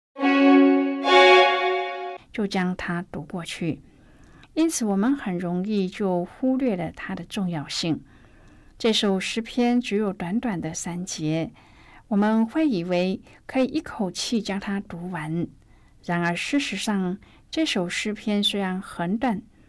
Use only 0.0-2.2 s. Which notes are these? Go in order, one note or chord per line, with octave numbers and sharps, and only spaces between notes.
C#4 F#4 C#5
F#4 C#5 F5 G#5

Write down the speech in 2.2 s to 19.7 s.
就将它读过去，因此我们很容易就忽略了它的重要性。这首诗篇只有短短的三节，我们会以为可以一口气将它读完。然而，事实上，这首诗篇虽然很短，